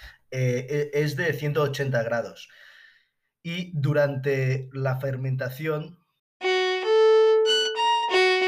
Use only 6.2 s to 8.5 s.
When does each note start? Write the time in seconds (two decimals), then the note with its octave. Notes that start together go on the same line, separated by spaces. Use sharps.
6.42 F#4
6.84 A4
7.46 F#6
7.77 A#5
8.10 F#4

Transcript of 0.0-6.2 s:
eh, e, es de 180 grados. Y durante la fermentación